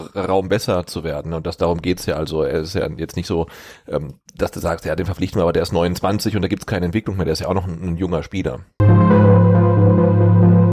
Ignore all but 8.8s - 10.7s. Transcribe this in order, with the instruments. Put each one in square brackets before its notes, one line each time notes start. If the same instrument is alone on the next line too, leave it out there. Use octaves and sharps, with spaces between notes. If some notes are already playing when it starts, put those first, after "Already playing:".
Already playing: [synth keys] G#2 C5
F3
C5
G#2 B4
G#2
F3
G#2
F3
F3
F3